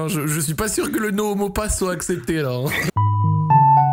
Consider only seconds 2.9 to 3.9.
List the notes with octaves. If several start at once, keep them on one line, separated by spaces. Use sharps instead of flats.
G#2 B5
D#3
C#3 A5
F#5